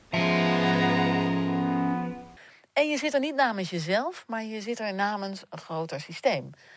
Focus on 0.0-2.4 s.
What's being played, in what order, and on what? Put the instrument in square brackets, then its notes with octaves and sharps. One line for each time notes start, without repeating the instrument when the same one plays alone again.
[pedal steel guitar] F3 [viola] G#3 A#5 [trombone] B3 [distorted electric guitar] C#4 E5
[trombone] B3